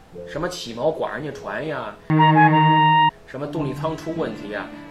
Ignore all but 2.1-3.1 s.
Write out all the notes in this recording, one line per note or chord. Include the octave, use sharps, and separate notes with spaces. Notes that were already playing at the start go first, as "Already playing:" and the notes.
Already playing: D#3
A#5
G#5
A#5